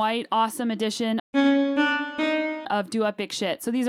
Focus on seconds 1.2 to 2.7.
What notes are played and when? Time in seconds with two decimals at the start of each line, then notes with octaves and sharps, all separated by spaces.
1.34 C#4
1.77 D4
2.18 D#4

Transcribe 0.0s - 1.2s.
white, awesome edition